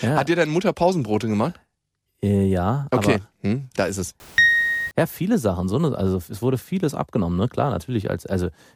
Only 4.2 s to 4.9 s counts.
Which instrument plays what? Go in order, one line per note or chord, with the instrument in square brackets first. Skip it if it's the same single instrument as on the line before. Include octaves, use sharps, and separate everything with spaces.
[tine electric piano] A#6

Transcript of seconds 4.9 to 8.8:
ja, viele Sachen. So eine, also es wurde vieles abgenommen, ne? Klar, natürlich als, also